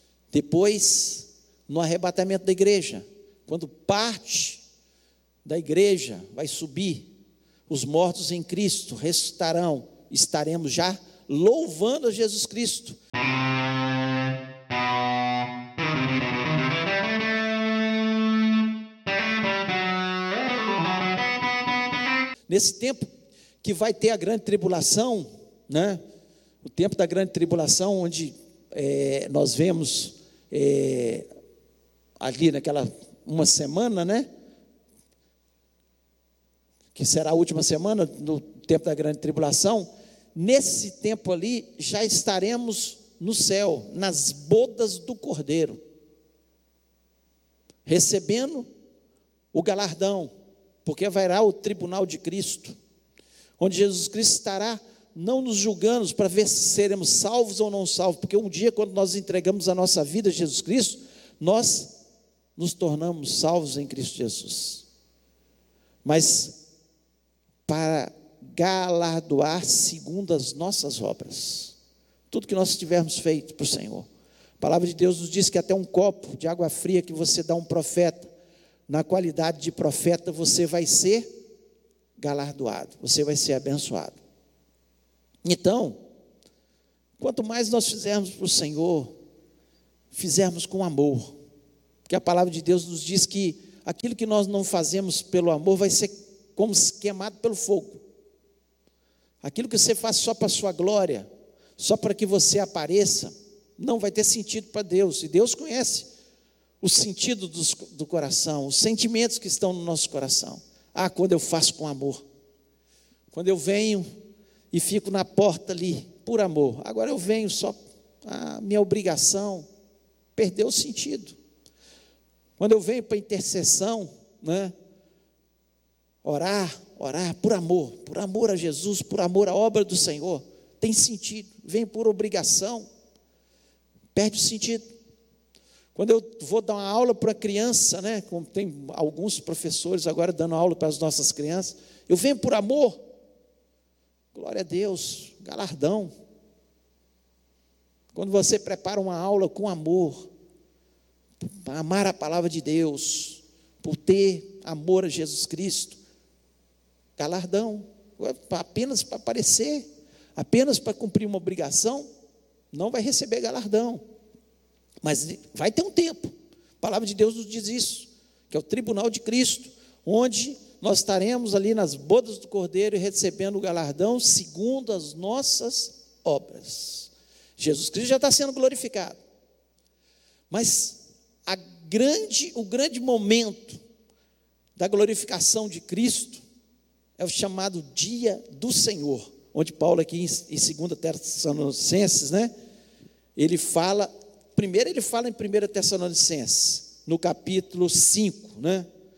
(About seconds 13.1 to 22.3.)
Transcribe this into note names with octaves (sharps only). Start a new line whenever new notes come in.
B2
C3
B2
E3
D#3
C3
C3
B2
B2
D#3
C3
E3
G3
A3
A3
G3
A3
G3
F#3
C4
B3
A3
G3
E3
F#3
F#3
B3
B3
B3
B3
C4